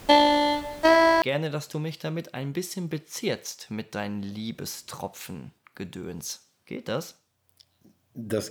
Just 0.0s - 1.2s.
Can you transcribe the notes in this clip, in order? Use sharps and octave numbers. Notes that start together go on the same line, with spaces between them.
D4
E4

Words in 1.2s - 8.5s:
gerne, dass du mich damit ein bisschen bezirzt mit deinen Liebestropfen Gedöns. Geht das? Das